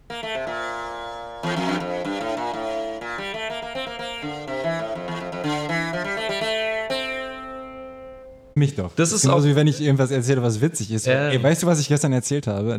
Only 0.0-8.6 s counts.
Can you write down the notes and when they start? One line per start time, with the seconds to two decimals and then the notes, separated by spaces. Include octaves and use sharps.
0.10 A#3
0.23 A3
0.35 C3
0.47 A#2
1.43 E2
1.56 F2
1.69 G2
1.80 F2
2.05 G2
2.21 A2
2.37 A#2
2.54 A2
3.01 A#2
3.18 G3
3.34 A3
3.50 A#3
3.62 A#3
3.75 C4
3.87 A#3
3.99 A#3
4.22 D3
4.48 C3
4.64 E3
4.79 A2
4.95 F2
5.08 E2
5.20 F2
5.32 F2
5.44 D3
5.69 E3
5.93 F3
6.04 G3
6.17 A3
6.29 G3
6.41 A3
6.90 C4